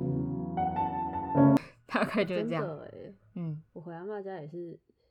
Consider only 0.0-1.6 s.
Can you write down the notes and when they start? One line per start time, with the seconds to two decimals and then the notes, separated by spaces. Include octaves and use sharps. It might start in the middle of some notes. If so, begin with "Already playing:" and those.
Already playing: E2 C#3 F#3 B3
0.57 F#5
0.76 A5
1.13 A5
1.35 C#3 A3 C#4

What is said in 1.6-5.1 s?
大概就是真这样。嗯，我回阿妈家也是